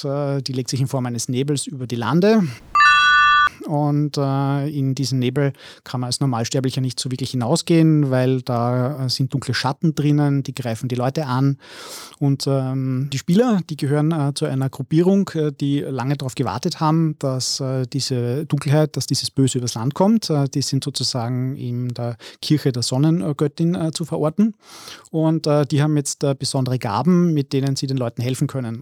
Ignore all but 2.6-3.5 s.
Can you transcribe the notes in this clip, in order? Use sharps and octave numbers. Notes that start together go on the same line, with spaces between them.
D6
A6
F#6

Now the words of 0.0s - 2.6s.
Äh, die legt sich in Form eines Nebels über die Lande